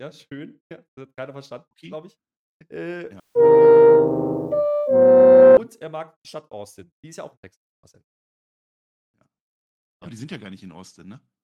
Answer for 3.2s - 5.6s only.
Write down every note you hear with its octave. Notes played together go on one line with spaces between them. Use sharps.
E2 C3 D#3 A#4
D5
A2 F#3 B3 C5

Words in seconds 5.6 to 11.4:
Und er mag die Stadt Austin. Die ist ja auch in Texas, Marcel. Aber die sind ja gar nicht in Austin, ne?